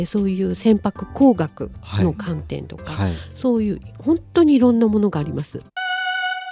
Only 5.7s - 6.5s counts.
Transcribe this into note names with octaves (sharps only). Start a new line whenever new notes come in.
F#5